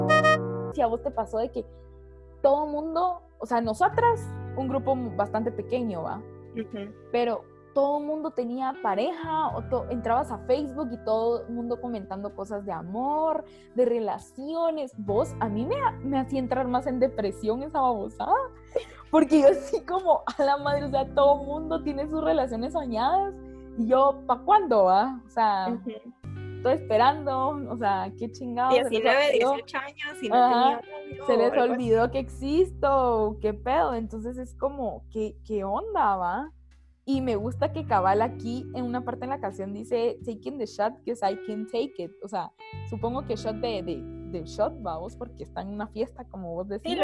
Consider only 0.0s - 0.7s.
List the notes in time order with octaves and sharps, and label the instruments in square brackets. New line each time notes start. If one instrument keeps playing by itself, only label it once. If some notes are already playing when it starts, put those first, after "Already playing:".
Already playing: [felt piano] A#2 F#3 A#3 D4
[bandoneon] D#5
D#5